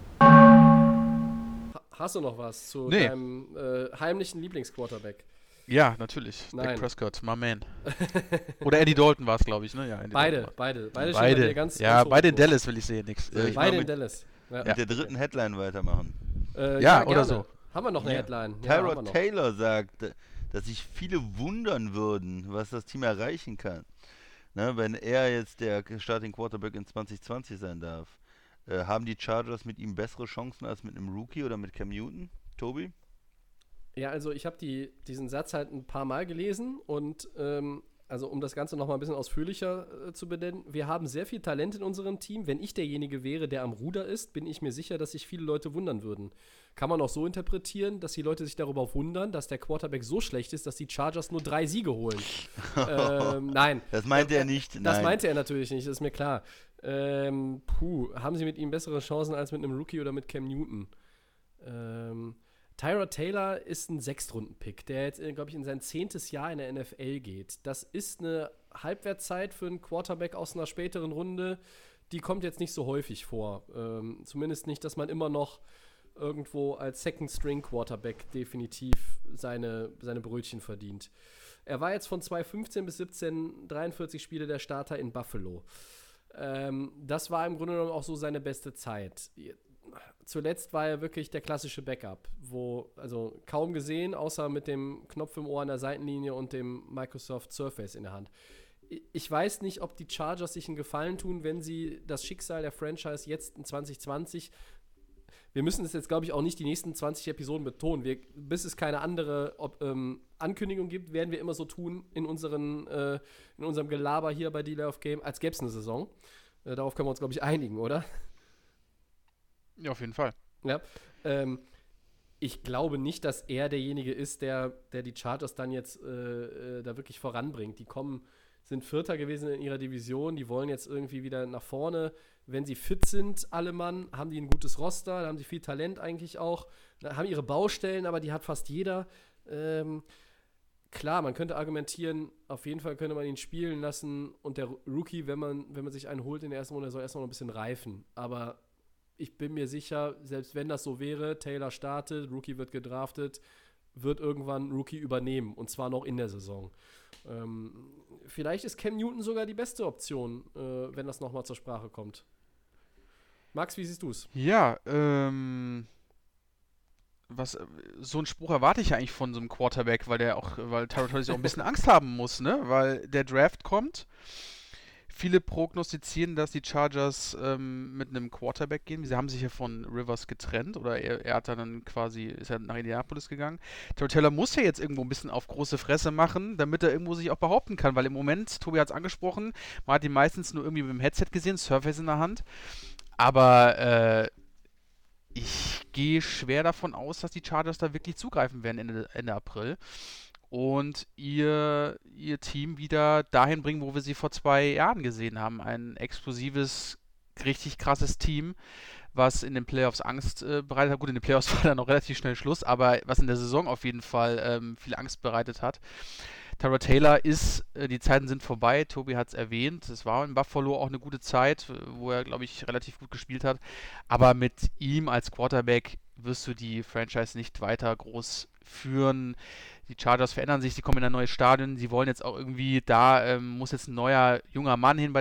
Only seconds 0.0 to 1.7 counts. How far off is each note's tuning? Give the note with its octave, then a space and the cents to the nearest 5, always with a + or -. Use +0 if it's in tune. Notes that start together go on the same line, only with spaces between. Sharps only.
D#3 +30 A#3 -35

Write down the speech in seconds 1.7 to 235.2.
ha hast du noch was zu Nee. deinem äh, heimlichen Lieblingsquarterback? Ja, natürlich. Nein. Dak Prescott, my man. Oder Eddie Dalton war es, glaube ich, ne? Ja, Beide, beide. Beide, Beide. ganz, ja, ganz beide in hoch. Dallas will ich sehen, nix. Äh, ich Beide in mit- Dallas. Ja. Mit der dritten Headline weitermachen. Äh, Ja, oder gerne. so. Haben wir noch eine Ja. Headline? Ja, Tyrod. Taylor sagt, dass sich viele wundern würden, was das Team erreichen kann. Ne, wenn er jetzt der Starting Quarterback in 2020 sein darf. Äh, haben die Chargers mit ihm bessere Chancen als mit einem Rookie oder mit Cam Newton? Tobi? Ja, also ich habe die, diesen Satz halt ein paar Mal gelesen und ähm, also um das Ganze noch mal ein bisschen ausführlicher äh, zu benennen, wir haben sehr viel Talent in unserem Team. Wenn ich derjenige wäre, der am Ruder ist, bin ich mir sicher, dass sich viele Leute wundern würden. Kann man auch so interpretieren, dass die Leute sich darüber wundern, dass der Quarterback so schlecht ist, dass die Chargers nur drei Siege holen. ähm, nein. Das meinte er nicht. Das Nein. meinte er natürlich nicht, das ist mir klar. Ähm, puh, haben sie mit ihm bessere Chancen als mit einem Rookie oder mit Cam Newton? Ähm, Tyrod Taylor ist ein Sechstrunden-Pick, der jetzt, glaube ich, in sein zehntes Jahr in der NFL geht. Das ist eine Halbwertszeit für einen Quarterback aus einer späteren Runde. Die kommt jetzt nicht so häufig vor. Ähm, zumindest nicht, dass man immer noch irgendwo als Second-String-Quarterback definitiv seine, seine Brötchen verdient. Er war jetzt von 2015 bis 17 43 Spiele der Starter in Buffalo. Ähm, das war im Grunde genommen auch so seine beste Zeit. Zuletzt war er wirklich der klassische Backup, wo, also kaum gesehen, außer mit dem Knopf im Ohr an der Seitenlinie und dem Microsoft Surface in der Hand. Ich weiß nicht, ob die Chargers sich einen Gefallen tun, wenn sie das Schicksal der Franchise jetzt in 2020 wir müssen es jetzt, glaube ich, auch nicht die nächsten 20 Episoden betonen. Wir, bis es keine andere ob, ähm, Ankündigung gibt, werden wir immer so tun in, unseren, äh, in unserem Gelaber hier bei Delay of Game, als gäbe es eine Saison. Äh, darauf können wir uns, glaube ich, einigen, oder? Ja, auf jeden Fall. Ja. Ähm, ich glaube nicht, dass er derjenige ist, der, der die Chargers dann jetzt äh, äh, da wirklich voranbringt. Die kommen, sind Vierter gewesen in ihrer Division, die wollen jetzt irgendwie wieder nach vorne. Wenn sie fit sind, alle Mann, haben die ein gutes Roster, da haben sie viel Talent eigentlich auch, haben ihre Baustellen, aber die hat fast jeder. Ähm, klar, man könnte argumentieren, auf jeden Fall könnte man ihn spielen lassen und der Rookie, wenn man, wenn man sich einen holt in der ersten Runde, soll erstmal noch ein bisschen reifen. Aber ich bin mir sicher, selbst wenn das so wäre, Taylor startet, Rookie wird gedraftet, wird irgendwann Rookie übernehmen und zwar noch in der Saison. Ähm, vielleicht ist Cam Newton sogar die beste Option, äh, wenn das nochmal zur Sprache kommt. Max, wie siehst du es? Ja, ähm. Was, so einen Spruch erwarte ich ja eigentlich von so einem Quarterback, weil der auch, weil sich auch ein bisschen Angst haben muss, ne? Weil der Draft kommt. Viele prognostizieren, dass die Chargers ähm, mit einem Quarterback gehen. Sie haben sich ja von Rivers getrennt oder er, er hat dann quasi, ist er nach Indianapolis gegangen. Taylor muss ja jetzt irgendwo ein bisschen auf große Fresse machen, damit er irgendwo sich auch behaupten kann, weil im Moment, Tobi hat es angesprochen, man hat ihn meistens nur irgendwie mit dem Headset gesehen, Surface in der Hand. Aber äh, ich gehe schwer davon aus, dass die Chargers da wirklich zugreifen werden Ende, Ende April und ihr, ihr Team wieder dahin bringen, wo wir sie vor zwei Jahren gesehen haben. Ein explosives, richtig krasses Team, was in den Playoffs Angst äh, bereitet hat. Gut, in den Playoffs war dann noch relativ schnell Schluss, aber was in der Saison auf jeden Fall ähm, viel Angst bereitet hat. Tara Taylor ist, äh, die Zeiten sind vorbei, Tobi hat es erwähnt. Es war in Buffalo auch eine gute Zeit, wo er, glaube ich, relativ gut gespielt hat. Aber mit ihm als Quarterback wirst du die Franchise nicht weiter groß führen. Die Chargers verändern sich, sie kommen in ein neues Stadion. Sie wollen jetzt auch irgendwie, da ähm, muss jetzt ein neuer, junger Mann hin bei